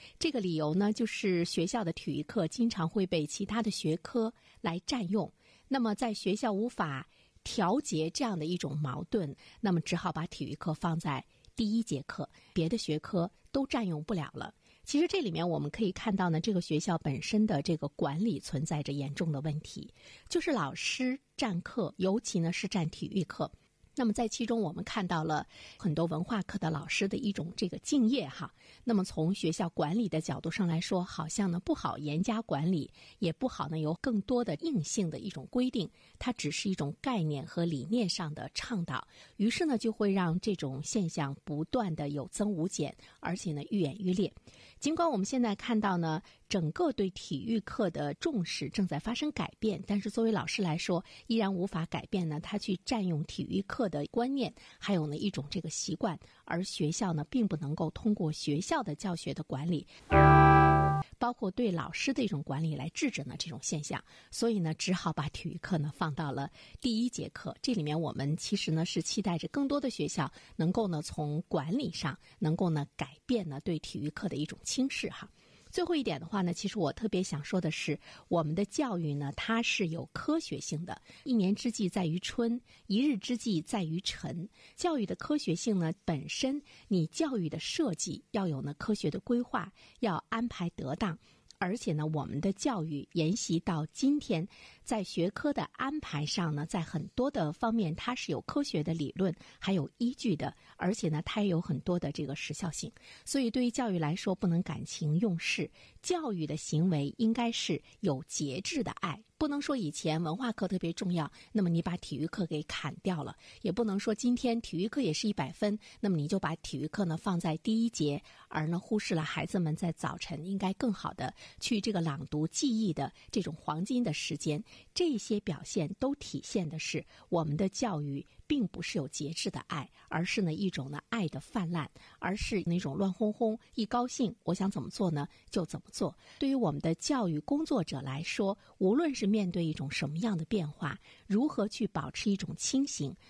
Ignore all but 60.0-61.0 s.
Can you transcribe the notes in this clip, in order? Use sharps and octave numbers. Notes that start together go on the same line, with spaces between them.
D2 D3 E4 G4 D5